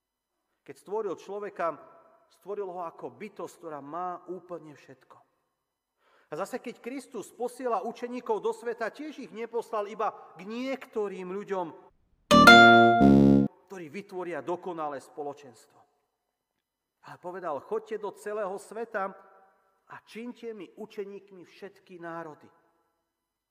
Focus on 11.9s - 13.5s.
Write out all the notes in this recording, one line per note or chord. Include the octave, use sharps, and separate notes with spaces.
D#1 D5
A#2 F5
C#2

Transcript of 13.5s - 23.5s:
ktorí vytvoria dokonalé spoločenstvo. Ale povedal, chodte do celého sveta a činte mi učeníkmi všetky národy.